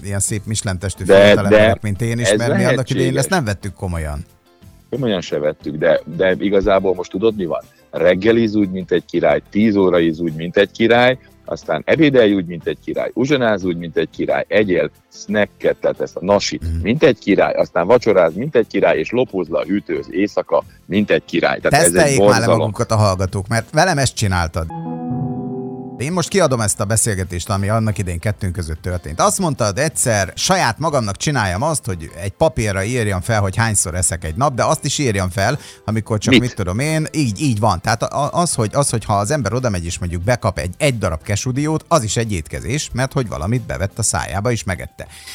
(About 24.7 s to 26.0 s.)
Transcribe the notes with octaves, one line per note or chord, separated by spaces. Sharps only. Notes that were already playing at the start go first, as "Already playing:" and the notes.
Already playing: E3 G#5
B3
C3
G3